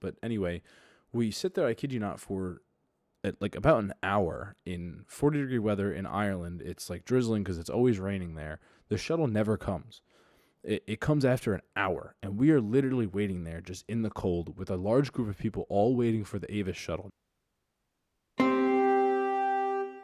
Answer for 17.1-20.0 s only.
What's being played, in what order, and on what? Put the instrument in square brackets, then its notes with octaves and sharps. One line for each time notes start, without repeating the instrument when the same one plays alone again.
[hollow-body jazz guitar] C4 [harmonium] G4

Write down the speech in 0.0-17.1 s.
But anyway, we sit there. I kid you not for at like about an hour in 40 degree weather in Ireland. It's like drizzling because it's always raining there. The shuttle never comes. It, it comes after an hour, and we are literally waiting there just in the cold with a large group of people all waiting for the Avis shuttle.